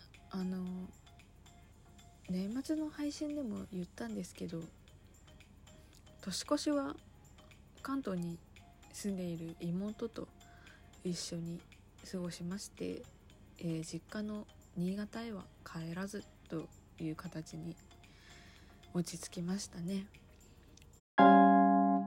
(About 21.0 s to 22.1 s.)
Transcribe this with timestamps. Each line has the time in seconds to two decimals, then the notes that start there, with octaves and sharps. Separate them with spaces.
21.18 G3 C#4 F5 G#5 C6 G#6